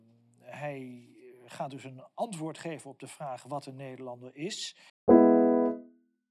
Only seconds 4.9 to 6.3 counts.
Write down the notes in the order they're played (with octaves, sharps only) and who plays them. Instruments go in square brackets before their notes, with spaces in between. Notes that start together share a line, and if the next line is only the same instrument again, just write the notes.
[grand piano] G#3 B3 E4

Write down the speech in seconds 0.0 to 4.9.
hij gaat dus een antwoord geven op de vraag wat een Nederlander is.